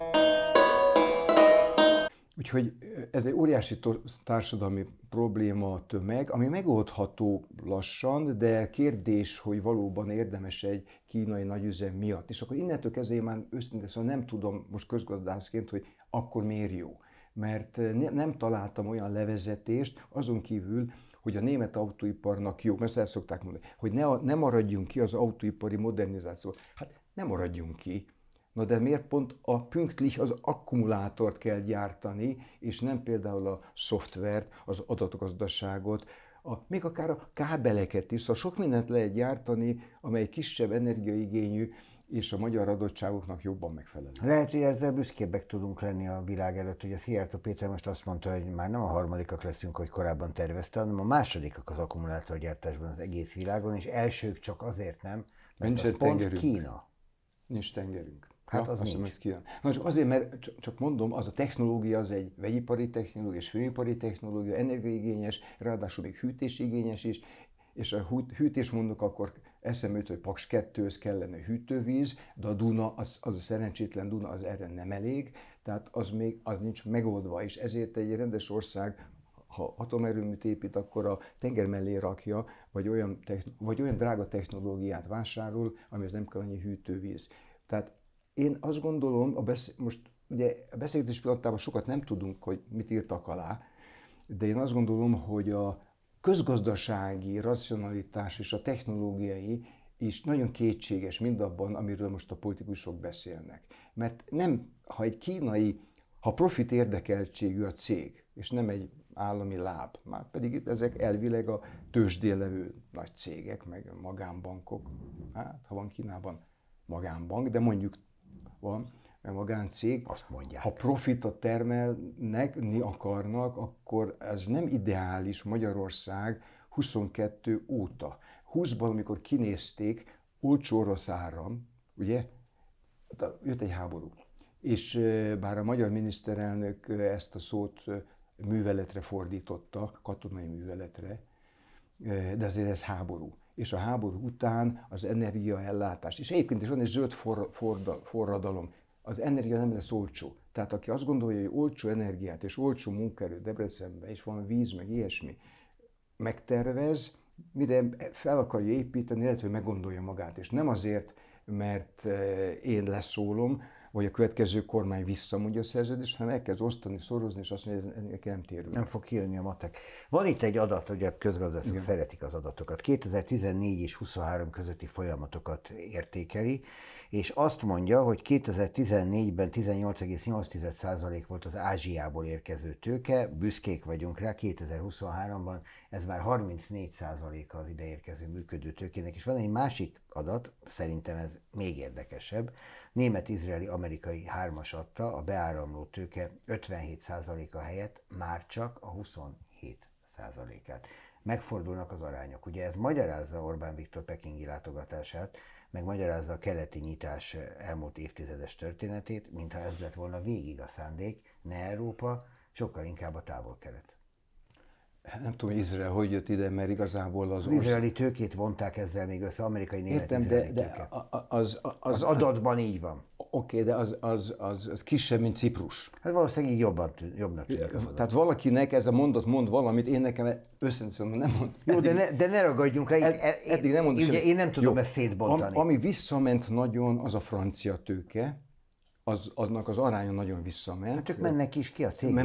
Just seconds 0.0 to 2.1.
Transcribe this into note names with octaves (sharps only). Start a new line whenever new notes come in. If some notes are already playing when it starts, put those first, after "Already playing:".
Already playing: E3
D#4
B3 C#5
E3
E5
E3 D#5
D#4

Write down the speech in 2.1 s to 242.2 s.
Úgyhogy ez egy óriási társadalmi probléma a tömeg, ami megoldható lassan, de kérdés, hogy valóban érdemes egy kínai nagyüzem miatt. És akkor innentől kezdve én már őszintén szóval nem tudom most közgazdászként, hogy akkor miért jó. Mert nem találtam olyan levezetést, azon kívül, hogy a német autóiparnak jó, mert ezt szokták mondani, hogy ne, ne maradjunk ki az autóipari modernizáció. Hát nem maradjunk ki, Na de miért pont a pünktlich az akkumulátort kell gyártani, és nem például a szoftvert, az adatgazdaságot, a, még akár a kábeleket is, szóval sok mindent lehet gyártani, amely kisebb energiaigényű, és a magyar adottságoknak jobban megfelel. Lehet, hogy ezzel büszkébbek tudunk lenni a világ előtt. Ugye Szijjártó Péter most azt mondta, hogy már nem a harmadikak leszünk, hogy korábban tervezte, hanem a másodikak az akkumulátorgyártásban az egész világon, és elsők csak azért nem, mert Nincs az pont tengerünk. Kína. Nincs tengerünk. Hát ja, az nincs. Kína. Na csak azért, mert csak mondom, az a technológia az egy vegyipari technológia, és főipari technológia, energiaigényes, ráadásul még hűtésigényes is, és a hűtés mondok, akkor eszembe jut, hogy Paks 2 kellene hűtővíz, de a Duna, az, az a szerencsétlen Duna, az erre nem elég, tehát az még az nincs megoldva, és ezért egy rendes ország ha atomerőműt épít, akkor a tenger mellé rakja, vagy olyan, vagy olyan drága technológiát vásárol, amihez nem kell annyi hűtővíz. Tehát én azt gondolom, a besz- most ugye a beszélgetés pillanatában sokat nem tudunk, hogy mit írtak alá, de én azt gondolom, hogy a, közgazdasági racionalitás és a technológiai is nagyon kétséges mindabban, amiről most a politikusok beszélnek. Mert nem, ha egy kínai, ha profit érdekeltségű a cég, és nem egy állami láb, már pedig ezek elvileg a tőzsdén levő nagy cégek, meg magánbankok, hát ha van Kínában magánbank, de mondjuk van, magáncég, Azt mondják. ha profitot termelnek, akarnak, akkor ez nem ideális Magyarország 22 óta. 20-ban, amikor kinézték, olcsó orosz áram, ugye, jött egy háború. És bár a magyar miniszterelnök ezt a szót műveletre fordította, katonai műveletre, de azért ez háború. És a háború után az energiaellátás, és egyébként is van egy zöld for, for, forradalom, az energia nem lesz olcsó. Tehát aki azt gondolja, hogy olcsó energiát és olcsó munkaerő Debrecenben, és van víz, meg ilyesmi, megtervez, mire fel akarja építeni, lehet, hogy meggondolja magát. És nem azért, mert eh, én leszólom, vagy a következő kormány visszamondja a szerződést, hanem elkezd osztani, szorozni, és azt mondja, hogy ez nekem nem térül. Nem fog kijönni a matek. Van itt egy adat, ugye közgazdászok szeretik az adatokat. 2014 és 23 közötti folyamatokat értékeli, és azt mondja, hogy 2014-ben 18,8% volt az Ázsiából érkező tőke, büszkék vagyunk rá, 2023-ban ez már 34%-a az ideérkező működő tőkének, és van egy másik adat, szerintem ez még érdekesebb, német-izraeli amerikai hármas adta a beáramló tőke 57%-a helyett már csak a 27%-át. Megfordulnak az arányok. Ugye ez magyarázza Orbán Viktor pekingi látogatását, meg magyarázza a keleti nyitás elmúlt évtizedes történetét, mintha ez lett volna végig a szándék, ne Európa, sokkal inkább a távol-kelet. Nem tudom, Izrael hogy jött ide, mert igazából az... Az izraeli tőkét vonták ezzel még össze, amerikai német Értem, de, de az, az, az, adatban így van. Oké, okay, de az, az, az, az kisebb, mint Ciprus. Hát valószínűleg jobban, jobbnak tűnik Tehát valakinek ez a mondat mond valamit, én nekem összesen nem mond. Jó, de ne, de ne ragadjunk rá. Ed, ed, eddig nem mond. Ugye én nem tudom Jó, ezt szétbontani. Ami visszament nagyon, az a francia tőke, az, aznak az aránya nagyon visszament. Hát ők mennek is ki a cégekkel.